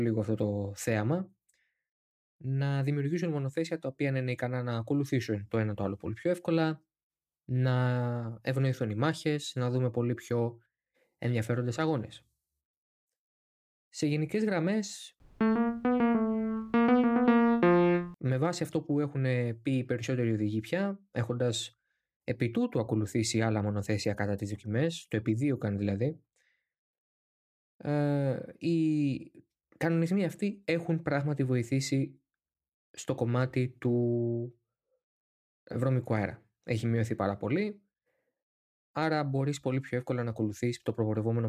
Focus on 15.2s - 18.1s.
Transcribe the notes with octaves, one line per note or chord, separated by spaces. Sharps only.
A3
A#3
B3
A#3
A3
A#3
B3
A#3
B3
A#3
F3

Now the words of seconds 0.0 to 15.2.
λίγο αυτό το θέαμα να δημιουργήσουν μονοθέσια τα οποία είναι ικανά να ακολουθήσουν το ένα το άλλο πολύ πιο εύκολα να ευνοηθούν οι μάχες, να δούμε πολύ πιο ενδιαφέροντες αγώνες. Σε γενικές γραμμές,